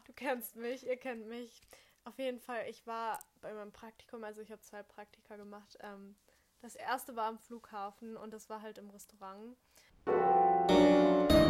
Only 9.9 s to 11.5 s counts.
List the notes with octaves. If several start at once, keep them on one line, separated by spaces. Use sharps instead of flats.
F3 G3 C4 F#4 A4 B4
F#3 C#4 D4 A#4
E4 F4 A4
D2 G#2 E3 A3 D#5